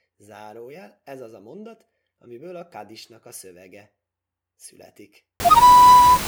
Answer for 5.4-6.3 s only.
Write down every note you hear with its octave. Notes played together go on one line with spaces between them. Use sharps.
F5
D#6
A#5
B5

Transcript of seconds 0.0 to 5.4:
Zárójel, ez az a mondat, amiből a kadisnak a szövege születik.